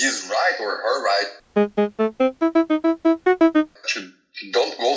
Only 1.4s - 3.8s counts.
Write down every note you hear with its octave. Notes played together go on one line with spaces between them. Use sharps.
G#3
G#3
A3
C4
E4
E4
D#4
E4
E4
F#4
E4
D#4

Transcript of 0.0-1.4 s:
his right or her right